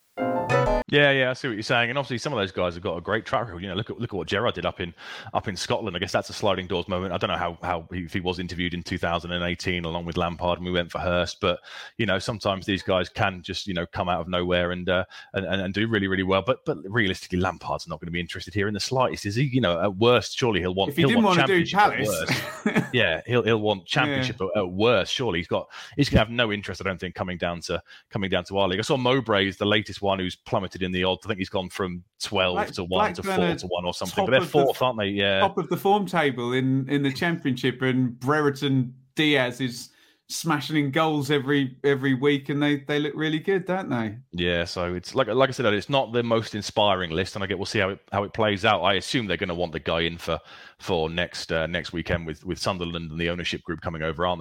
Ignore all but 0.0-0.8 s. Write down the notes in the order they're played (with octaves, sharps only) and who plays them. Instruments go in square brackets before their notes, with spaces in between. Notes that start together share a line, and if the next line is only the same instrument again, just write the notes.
[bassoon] G#2 [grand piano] B2 C4 F5
[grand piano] D1 A5
[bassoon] E2 [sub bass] C3 [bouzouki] B3 C#4 B4 [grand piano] E6 A6 D#7
[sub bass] D1 [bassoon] G#3 [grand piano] B3 [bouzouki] D4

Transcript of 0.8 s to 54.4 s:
Yeah, yeah, I see what you're saying, and obviously some of those guys have got a great track record. You know, look at look at what Gerrard did up in up in Scotland. I guess that's a sliding doors moment. I don't know how how he, if he was interviewed in 2018 along with Lampard, and we went for Hurst, but you know sometimes these guys can just you know come out of nowhere and uh, and, and and do really really well. But but realistically, Lampard's not going to be interested here in the slightest, is he? You know, at worst, surely he'll want If he didn't want want to do Palace, yeah, he'll he'll want championship at, at worst. Surely he's got he's going to have no interest. I don't think coming down to coming down to our league. I saw Mowbray is the latest one who's plummeted in the odds. I think he's gone from twelve Black- to one to four to one or something. But they're of the- fourth, aren't they? Yeah, top of the form table in in the championship, and Brereton Diaz is smashing in goals every every week, and they they look really good, don't they? yeah. So it's like like I said, it's not the most inspiring list, and I get we'll see how it how it plays out. I assume they're going to want the guy in for for next uh, next weekend with with Sunderland and the ownership group coming over, aren't